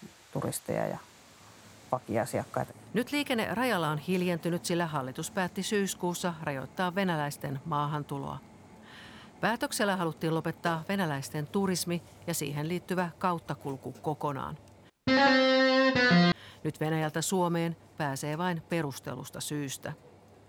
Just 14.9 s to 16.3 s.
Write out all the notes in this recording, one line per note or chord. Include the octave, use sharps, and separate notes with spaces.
C4
C#4
C4
B3
F3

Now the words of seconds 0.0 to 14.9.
turisteja ja vakiasiakkaita. Nyt liikenne rajalla on hiljentynyt, sillä hallitus päätti syyskuussa rajoittaa venäläisten maahantuloa. Päätöksellä haluttiin lopettaa venäläisten turismi ja siihen liittyvä kauttakulku kokonaan.